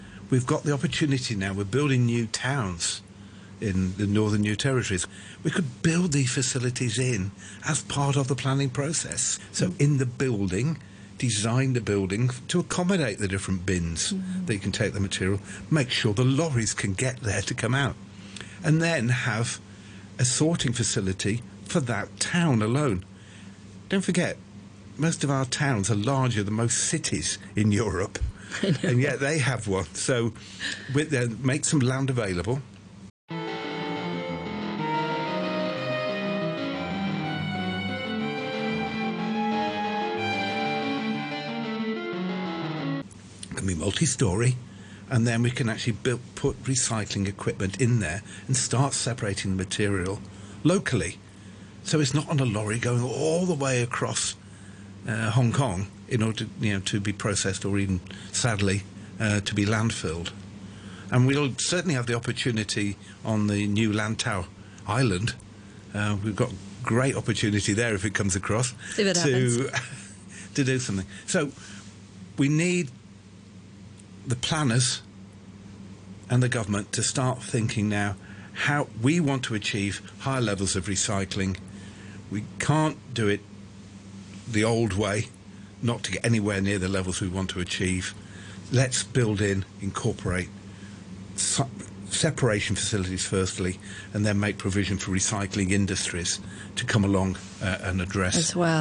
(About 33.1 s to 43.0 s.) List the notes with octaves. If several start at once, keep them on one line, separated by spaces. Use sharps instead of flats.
E3 A4
G4
D4
F3
F3
C4
E2
G#3
E3
D#3 A#4
E4
C4
F#3 D#5
D#4
C4
C3 D#5
C4
G3
E3 D#5
E3
C#4
F2 G5
G3
D#3
G2 F#5
G2
F#3
G2
C4
A3
D3 G5
C4
A3
E2
A3
F3
A3 G#5
A3
D#4
G#3
A4
F4
G#2 G5
D4
A3
D3 G5
C#4
A3
D3
D4
A#3
A3
A3
F4
F#3
G#4
E4
D#3
C#4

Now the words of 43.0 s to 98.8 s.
It can be multi-story, and then we can actually build, put recycling equipment in there and start separating the material locally. So it's not on a lorry going all the way across uh, Hong Kong in order to, you know, to be processed or even, sadly, uh, to be landfilled. And we'll certainly have the opportunity on the new Lantau Island. Uh, we've got great opportunity there if it comes across it to to do something. So we need the planners and the government to start thinking now how we want to achieve higher levels of recycling. We can't do it the old way, not to get anywhere near the levels we want to achieve. Let's build in, incorporate separation facilities firstly, and then make provision for recycling industries to come along uh, and address well.